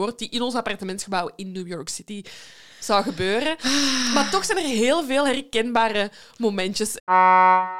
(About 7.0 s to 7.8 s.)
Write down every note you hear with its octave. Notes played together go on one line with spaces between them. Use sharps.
F#3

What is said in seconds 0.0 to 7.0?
moord die in ons appartementsgebouw in New York City zou gebeuren. Maar toch zijn er heel veel herkenbare momentjes.